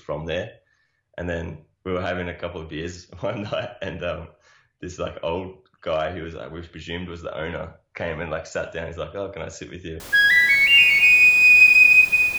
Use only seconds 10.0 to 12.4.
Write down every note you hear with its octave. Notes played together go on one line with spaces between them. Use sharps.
G#6
B6
C#7
F7
D#7
C#7
D#7
D#7